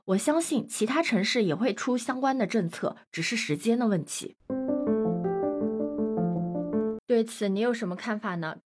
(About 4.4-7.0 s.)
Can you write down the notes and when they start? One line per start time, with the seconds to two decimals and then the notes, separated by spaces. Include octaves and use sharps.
4.50 C4
4.68 D4
4.87 A3
5.05 F3
5.24 G4
5.43 D4
5.61 A3
5.80 D4
5.98 A3
6.17 F3
6.36 F3
6.55 D4
6.73 A3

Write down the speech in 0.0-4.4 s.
我相信其他城市也会出相关的政策，只是时间的问题。